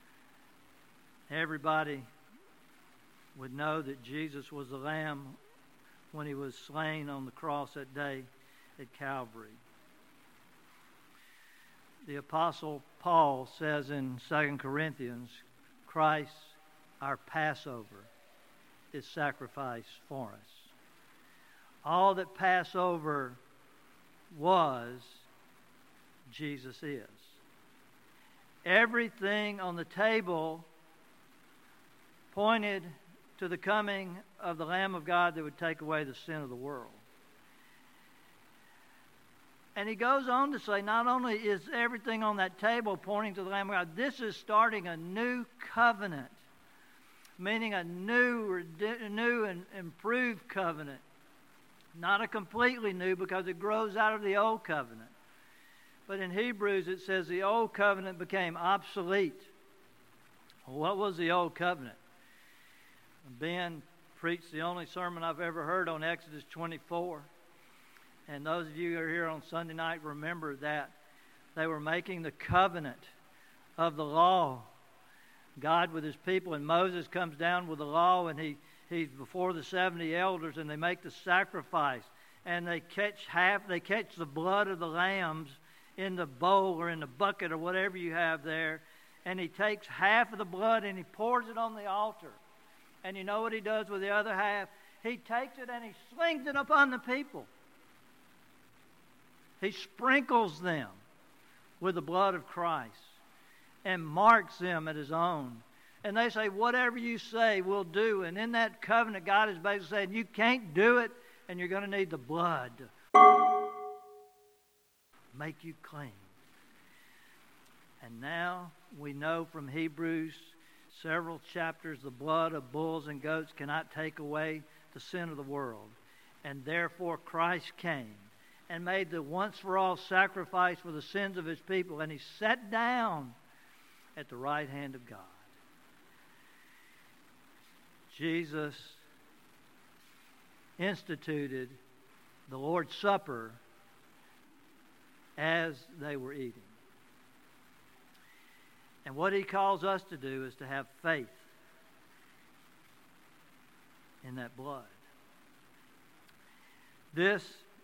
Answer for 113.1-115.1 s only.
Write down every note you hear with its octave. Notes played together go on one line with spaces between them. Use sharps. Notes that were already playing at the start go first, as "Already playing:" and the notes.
G#4 F#5 C#6 D6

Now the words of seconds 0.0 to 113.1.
Everybody would know that Jesus was the lamb when he was slain on the cross that day at Calvary. The Apostle Paul says in 2 Corinthians, Christ, our Passover, is sacrificed for us. All that Passover was, Jesus is. Everything on the table pointed to the coming of the Lamb of God that would take away the sin of the world. And he goes on to say, not only is everything on that table pointing to the Lamb of God, this is starting a new covenant, meaning a new, new and improved covenant. Not a completely new because it grows out of the old covenant. But in Hebrews it says the old covenant became obsolete. what was the old covenant? Ben preached the only sermon I've ever heard on Exodus 24. And those of you who are here on Sunday night remember that they were making the covenant of the law. God with his people, and Moses comes down with the law, and he, he's before the 70 elders, and they make the sacrifice. And they catch half, they catch the blood of the lambs in the bowl or in the bucket or whatever you have there. And he takes half of the blood and he pours it on the altar. And you know what he does with the other half? He takes it and he slings it upon the people. He sprinkles them with the blood of Christ and marks them at his own. And they say, Whatever you say, we'll do. And in that covenant, God is basically saying, You can't do it, and you're going to need the blood to